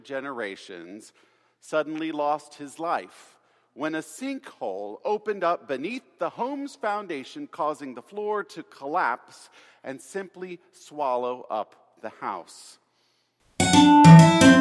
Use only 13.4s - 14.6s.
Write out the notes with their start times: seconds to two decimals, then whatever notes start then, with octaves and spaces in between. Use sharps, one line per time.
13.60 F#5
13.73 D4
14.04 E3
14.19 E4
14.41 C4